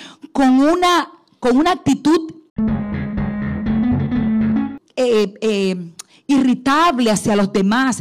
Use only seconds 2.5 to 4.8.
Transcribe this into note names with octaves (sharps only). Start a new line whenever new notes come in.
A3
F#1 G#3
E2 C#3
F#1 G#3
E2 C#3
F#1 A3
B3
F#2 C#3
A3
B3
F#1 A3
F#2 C#3
C#4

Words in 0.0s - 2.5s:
con una, con una actitud